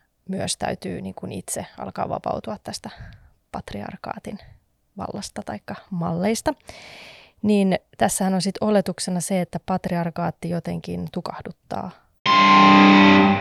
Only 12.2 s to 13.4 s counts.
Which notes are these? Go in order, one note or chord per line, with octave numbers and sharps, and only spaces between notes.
G2 C6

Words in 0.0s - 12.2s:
myös täytyy niin kuin itse alkaa vapautua tästä patriarkaatin vallasta tai malleista. Niin tässähän on sitten oletuksena se, että patriarkaatti jotenkin tukahduttaa